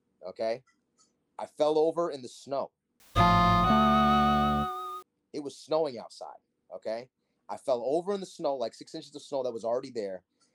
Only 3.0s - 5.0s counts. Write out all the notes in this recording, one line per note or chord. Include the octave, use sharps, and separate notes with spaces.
G#1 A2 F3 F4 D#6
D2 A3 F#4